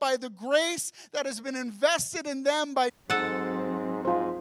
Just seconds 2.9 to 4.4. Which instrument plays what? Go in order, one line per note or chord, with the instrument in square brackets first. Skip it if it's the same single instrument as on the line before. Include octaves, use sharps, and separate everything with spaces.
[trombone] G#2 [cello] F#3 C4 [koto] A4 F#5
[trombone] G#2 [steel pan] F4 C5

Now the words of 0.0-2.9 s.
by the grace that has been invested in them by